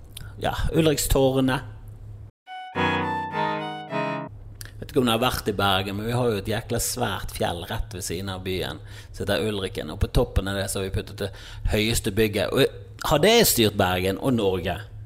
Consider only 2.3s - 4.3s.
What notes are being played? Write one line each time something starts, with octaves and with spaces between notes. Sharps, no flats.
F#5
F#2 D#3 F#3 B3 G#5
A5
D#3 G#3 D#4 A5
F#5
C#3 E3 G#3 D#4 E5